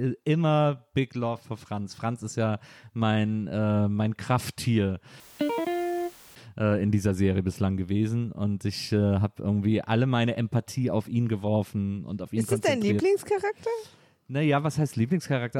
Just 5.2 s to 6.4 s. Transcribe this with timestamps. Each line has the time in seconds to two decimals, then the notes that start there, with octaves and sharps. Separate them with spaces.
5.41 D4
5.49 A#4
5.58 E4
5.67 F4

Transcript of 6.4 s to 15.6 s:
äh, in dieser Serie bislang gewesen und ich äh, habe irgendwie alle meine Empathie auf ihn geworfen und auf ihn ist das dein. Lieblingscharakter? Naja, was heißt Lieblingscharakter?